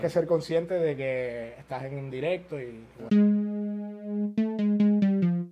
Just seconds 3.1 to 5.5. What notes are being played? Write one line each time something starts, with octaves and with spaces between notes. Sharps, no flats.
G#3
A3
G#3
G#3
G3
F3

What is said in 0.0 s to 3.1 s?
que ser consciente de que estás en un directo y bueno.